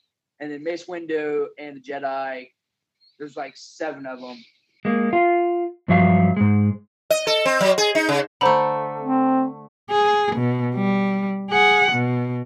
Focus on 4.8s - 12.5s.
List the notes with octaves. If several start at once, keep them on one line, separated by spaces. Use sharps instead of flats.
G#3 A#3
F4 F5
G2 F3 F#3 E5 F5
G#2 G#3
D#5
A4
C4
F#3
G#4
D#4
C#3
D3 A3 C5 A#5 B5
C4
G#4
B2
G3
G#4 F#5
B2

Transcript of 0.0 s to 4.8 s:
And then Mace Windu and the Jedi, there's like seven of them.